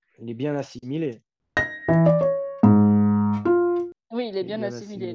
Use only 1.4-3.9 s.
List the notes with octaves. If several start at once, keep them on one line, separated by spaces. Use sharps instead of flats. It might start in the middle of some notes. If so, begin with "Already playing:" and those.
A#6
E3
D5
C#5
G#2
F4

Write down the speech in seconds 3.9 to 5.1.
Oui, il est Il bien bien assimilé, assimilé.